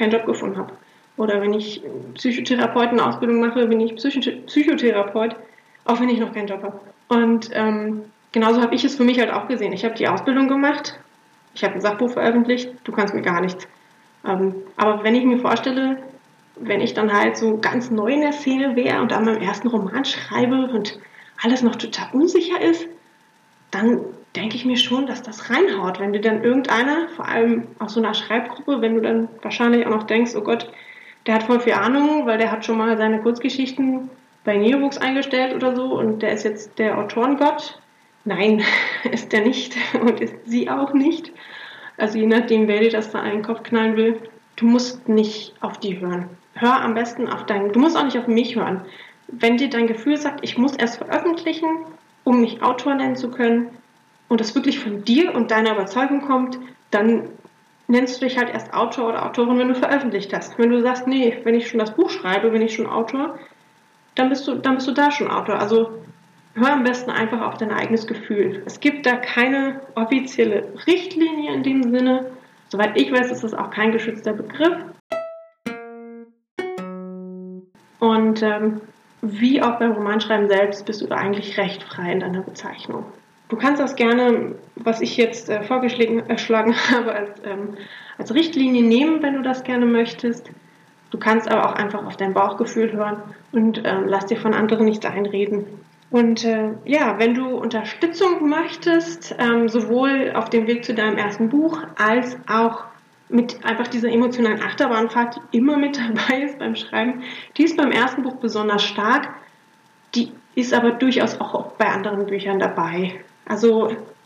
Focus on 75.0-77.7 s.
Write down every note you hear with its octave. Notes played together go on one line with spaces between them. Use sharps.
E5
A#3
F#4
F#3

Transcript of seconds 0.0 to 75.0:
keinen Job gefunden habe. Oder wenn ich Psychotherapeutenausbildung mache, bin ich Psychotherapeut, auch wenn ich noch keinen Job habe. Und ähm, genauso habe ich es für mich halt auch gesehen. Ich habe die Ausbildung gemacht, ich habe ein Sachbuch veröffentlicht, du kannst mir gar nichts. Ähm, aber wenn ich mir vorstelle, wenn ich dann halt so ganz neu in der Szene wäre und an meinem ersten Roman schreibe und alles noch total unsicher ist, dann denke ich mir schon, dass das reinhaut. Wenn dir dann irgendeiner, vor allem aus so einer Schreibgruppe, wenn du dann wahrscheinlich auch noch denkst, oh Gott, der hat voll viel Ahnung, weil der hat schon mal seine Kurzgeschichten bei Neobooks eingestellt oder so und der ist jetzt der Autorengott. Nein, ist der nicht und ist sie auch nicht. Also je nachdem, wer dir das da einen Kopf knallen will, du musst nicht auf die hören hör am besten auf dein, du musst auch nicht auf mich hören. Wenn dir dein Gefühl sagt, ich muss erst veröffentlichen, um mich Autor nennen zu können, und das wirklich von dir und deiner Überzeugung kommt, dann nennst du dich halt erst Autor oder Autorin, wenn du veröffentlicht hast. Wenn du sagst, nee, wenn ich schon das Buch schreibe, bin ich schon Autor, dann bist du, dann bist du da schon Autor. Also hör am besten einfach auf dein eigenes Gefühl. Es gibt da keine offizielle Richtlinie in dem Sinne. Soweit ich weiß, ist das auch kein geschützter Begriff.